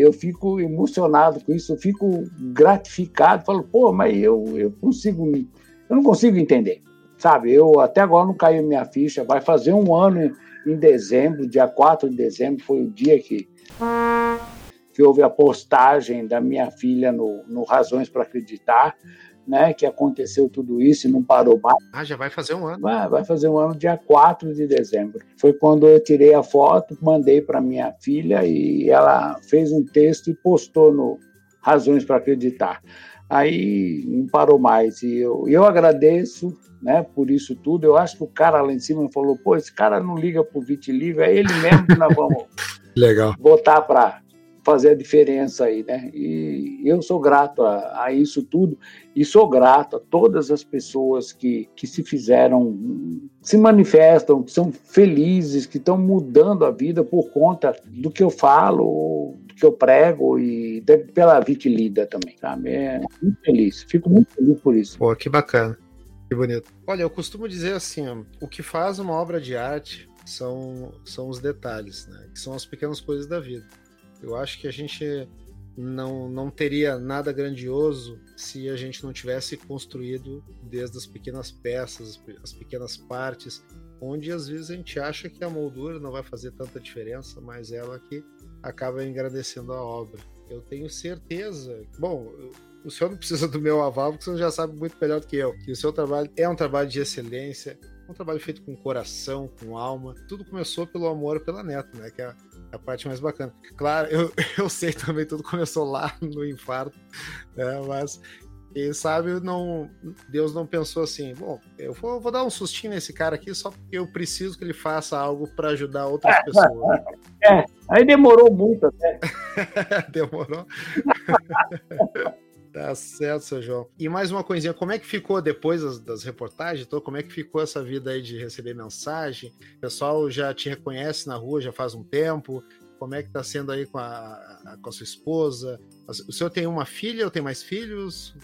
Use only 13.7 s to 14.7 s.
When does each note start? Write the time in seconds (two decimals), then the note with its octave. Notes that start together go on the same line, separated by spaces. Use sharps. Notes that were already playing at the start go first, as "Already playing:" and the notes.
13.82 A#3